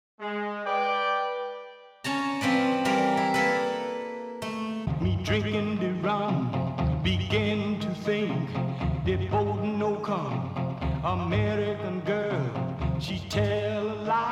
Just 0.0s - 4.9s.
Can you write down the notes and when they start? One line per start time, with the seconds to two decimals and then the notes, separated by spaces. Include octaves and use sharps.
0.20 G#3
0.65 B4 D5 G5
2.04 C#4 C#5 A5 A#5
2.41 F3 C4 B4 D5
2.85 E3 G3 A#4 A#5
3.17 E4
3.34 A#3 A4 B4
4.42 A3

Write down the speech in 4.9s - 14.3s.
Me drinking the rum, begin to think the boat no come. American girl, she tell.